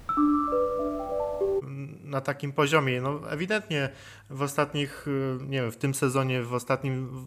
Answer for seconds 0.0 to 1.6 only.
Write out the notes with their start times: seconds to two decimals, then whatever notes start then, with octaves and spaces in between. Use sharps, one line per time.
0.09 E6
0.17 D4 D6
0.48 B4 D5
0.79 D4 E5
0.99 G5
1.09 B4 D5
1.20 A5
1.41 G4